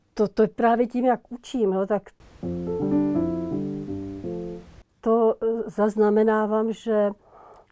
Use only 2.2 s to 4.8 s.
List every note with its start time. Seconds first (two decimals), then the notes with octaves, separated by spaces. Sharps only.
2.43 F2
2.67 A4
2.79 D3 G3
2.91 D4
3.15 F2 E4
3.51 D3 G3
3.88 G2
4.24 F3 A3